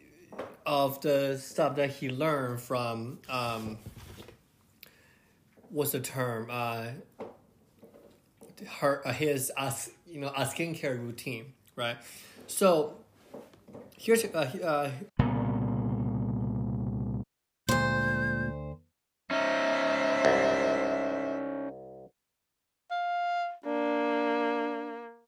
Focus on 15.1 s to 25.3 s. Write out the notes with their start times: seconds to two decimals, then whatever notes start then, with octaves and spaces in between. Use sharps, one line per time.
15.19 C2 A#2 C#3 B3
17.69 D2 A#2 G#3 C5 G6
19.31 C#4 D#4 C5 E5
20.25 C2
22.91 F5
23.65 A#3 D4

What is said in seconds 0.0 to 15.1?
of the stuff that he learned from um, what's the term? Uh, her uh, his uh, you know a skincare routine, right? So here's uh, uh,